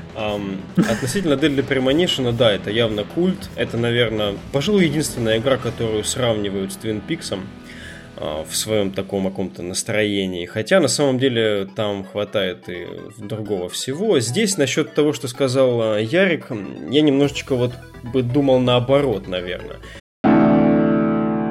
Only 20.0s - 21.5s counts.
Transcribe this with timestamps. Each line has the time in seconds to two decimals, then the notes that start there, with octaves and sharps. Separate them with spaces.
20.24 D2 C3 E3 A3 D4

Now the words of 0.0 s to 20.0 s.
Относительно Deadly Premonition, да, это явно культ. Это, наверное, пожалуй, единственная игра, которую сравнивают с Twin Peaks. А, в своем таком каком-то настроении. Хотя на самом деле там хватает и другого всего. Здесь насчет того, что сказал а, Ярик, я немножечко вот бы думал наоборот, наверное.